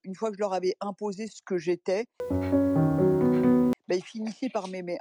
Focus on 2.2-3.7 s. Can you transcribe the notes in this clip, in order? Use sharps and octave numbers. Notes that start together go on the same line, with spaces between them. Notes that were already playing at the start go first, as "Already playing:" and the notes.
Already playing: B4
F#2
C#4
D#3
F#3
B3
B3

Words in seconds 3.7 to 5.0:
ben ils finissaient par m'aimer.